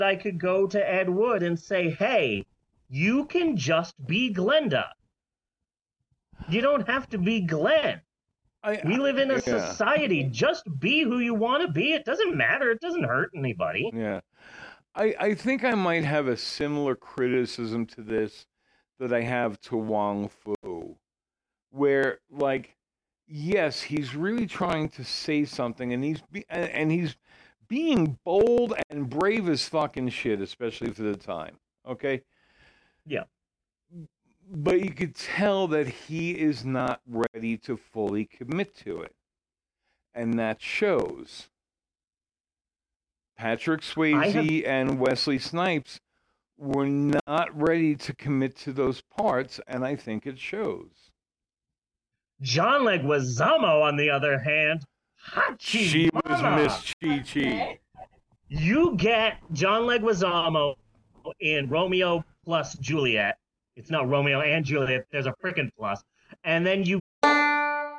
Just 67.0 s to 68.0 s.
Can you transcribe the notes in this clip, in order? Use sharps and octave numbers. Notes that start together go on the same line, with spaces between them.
D4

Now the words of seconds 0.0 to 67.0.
I could go to Ed Wood and say, "Hey, you can just be Glenda. You don't have to be Glen. we live in a yeah. society. Just be who you want to be. It doesn't matter. It doesn't hurt anybody. Yeah. I, I think I might have a similar criticism to this that I have to Wong Foo, where like, yes, he's really trying to say something, and he's be, and and he's being bold and brave as fucking shit, especially for the time. Okay. Yeah. But you could tell that he is not ready to fully commit to it, and that shows. Patrick Swayze and Wesley Snipes were not ready to commit to those parts, and I think it shows. John Leguizamo, on the other hand, Hachi She was. Miss Chi Chi. You get John Leguizamo in Romeo plus Juliet, It's not Romeo and Juliet. There's a frickin' plus. And then you